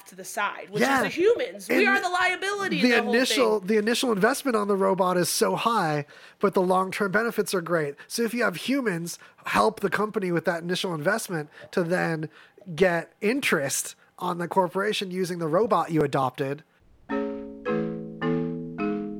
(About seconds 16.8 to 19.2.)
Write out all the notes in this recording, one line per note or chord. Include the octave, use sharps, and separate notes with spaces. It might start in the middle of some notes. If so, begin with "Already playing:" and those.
A3 C#4 G#4 C#5
E3 A3 E4 G#4 B4
E3 B3 E4 A4
G#3 D#4 G#4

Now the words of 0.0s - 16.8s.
to the side, which Yeah. is the humans. we are the liability. the the initial the initial investment on the robot is so high, but the long term benefits are great. So if you have humans help the company with that initial investment to then get interest on the corporation using the robot you adopted,